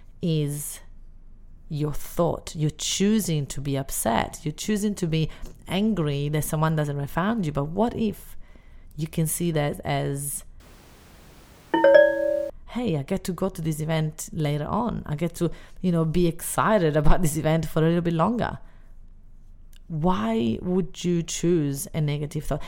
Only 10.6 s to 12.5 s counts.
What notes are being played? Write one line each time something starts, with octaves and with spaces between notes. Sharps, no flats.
E4
C#5
D5